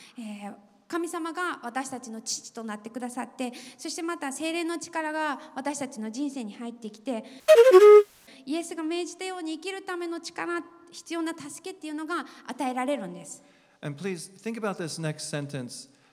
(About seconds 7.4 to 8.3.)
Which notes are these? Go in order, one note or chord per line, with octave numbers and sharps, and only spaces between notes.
D#5
A#4
C5
F#4
G#4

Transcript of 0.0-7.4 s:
えー神様が私たちの父となってくださってそしてまた精霊の力が私たちの人生に入ってきて